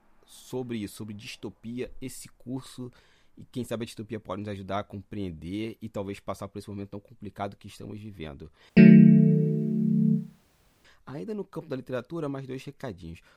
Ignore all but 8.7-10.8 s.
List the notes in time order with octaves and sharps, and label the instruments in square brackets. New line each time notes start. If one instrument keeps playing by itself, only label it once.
[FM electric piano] D#3 F#3 A3